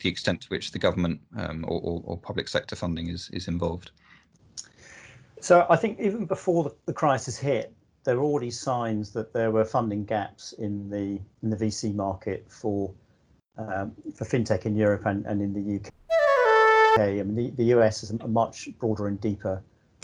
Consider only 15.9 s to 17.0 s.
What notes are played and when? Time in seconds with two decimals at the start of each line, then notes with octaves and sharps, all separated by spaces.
16.10 E5
16.19 D5
16.27 C#5
16.37 B4
16.45 A4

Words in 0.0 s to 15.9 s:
the extent to which the government um, or, or, or, public sector funding is is involved. So I think even before the, the crisis hit, there were already signs that there were funding gaps in the in the VC market for um, for fintech in Europe and, and in the UK.